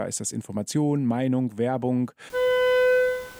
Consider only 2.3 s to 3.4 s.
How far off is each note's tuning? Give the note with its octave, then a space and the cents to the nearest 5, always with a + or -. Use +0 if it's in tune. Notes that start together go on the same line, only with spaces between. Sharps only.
B4 +35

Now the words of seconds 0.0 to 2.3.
Ist das Information, Meinung, Werbung